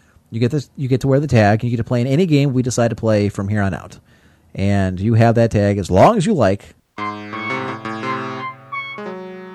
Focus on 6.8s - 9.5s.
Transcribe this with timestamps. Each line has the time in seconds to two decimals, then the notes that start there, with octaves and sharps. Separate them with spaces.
6.98 G#2 C6
7.33 A2 C#6
7.50 C3
7.68 A2
7.85 A2
8.02 C3 C6
8.37 C6
8.72 C#6
8.98 G#3
9.06 F#3